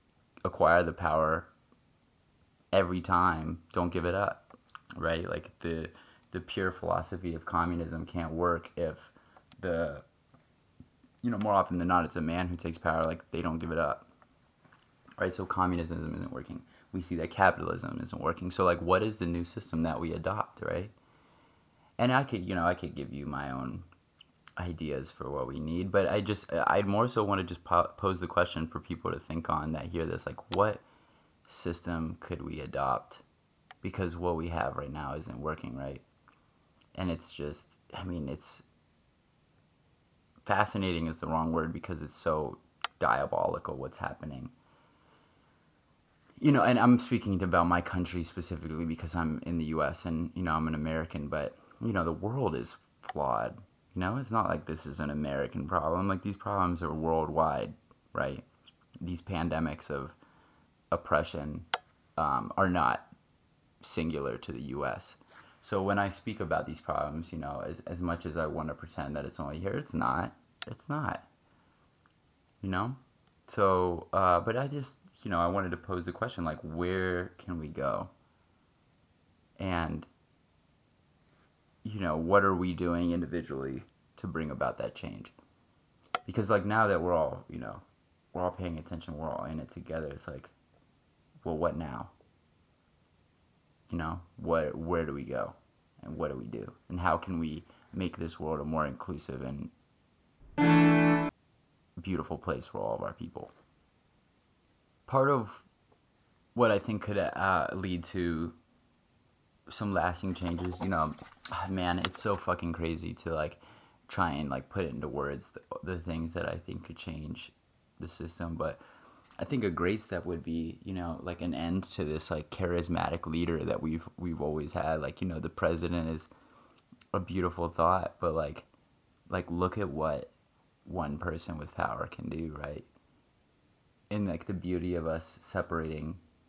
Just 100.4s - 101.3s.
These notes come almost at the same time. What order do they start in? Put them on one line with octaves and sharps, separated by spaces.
D4 E3 A3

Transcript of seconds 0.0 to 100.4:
acquire the power every time don't give it up right? Like the the pure philosophy of communism can't work if the you know more often than not it's a man who takes power like they don't give it up right? So communism isn't working. We see that capitalism isn't working. So like what is the new system that we adopt right? And i could you know i could give you my own ideas for what we need but i just i'd more so want to just po- pose the question for people to think on that hear this like what system could we adopt because what we have right now isn't working right. And it's just, I mean, it's fascinating is the wrong word because it's so diabolical what's happening. You know, and I'm speaking about my country specifically because I'm in the US and, you know, I'm an American, but, you know, the world is flawed. You know, it's not like this is an American problem. Like these problems are worldwide, right? These pandemics of oppression um, are not singular to the US. So when I speak about these problems, you know, as, as much as I want to pretend that it's only here, it's not. It's not. You know? So, uh, but I just, you know, I wanted to pose the question like, where can we go? And, you know, what are we doing individually to bring about that change? Because, like, now that we're all, you know, we're all paying attention, we're all in it together, it's like, well, what now? You know where where do we go and what do we do? And how can we make this world a more inclusive and